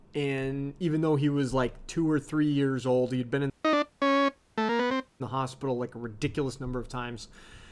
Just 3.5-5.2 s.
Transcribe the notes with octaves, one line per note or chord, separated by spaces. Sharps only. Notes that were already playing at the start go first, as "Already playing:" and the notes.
D#4
D4
C#4
A3
A#3
B3
C4